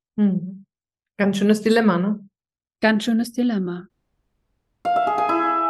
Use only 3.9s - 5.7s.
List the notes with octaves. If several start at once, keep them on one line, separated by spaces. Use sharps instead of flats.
F5
E5
G#4
G#5
E4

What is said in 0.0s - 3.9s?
Hm. Ganz schönes Dilemma, ne? Ganz schönes Dilemma.